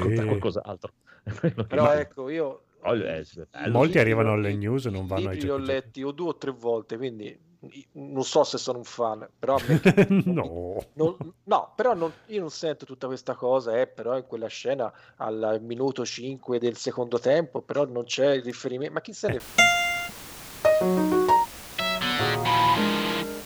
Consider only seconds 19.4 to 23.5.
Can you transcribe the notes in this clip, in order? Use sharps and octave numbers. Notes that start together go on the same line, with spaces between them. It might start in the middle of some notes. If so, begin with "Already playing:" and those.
F5
D#5
F#3
D#4
F#4
A#5
F#3 E5
D3 B3
D#2 A#2 F#4 G#4
E3 F3 B5
G#3 D4 A#4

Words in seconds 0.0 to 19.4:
ascoltare qualcos'altro. È quello che Però ecco, io sì. Molti arrivano alle news e non vanno ai libri li ho letti o due o tre volte, quindi non so se sono un fan, però a me- no. non- no, però non- io non sento tutta questa cosa, eh, però in quella scena al minuto 5 del secondo tempo, però non c'è il riferimento, ma chi se ne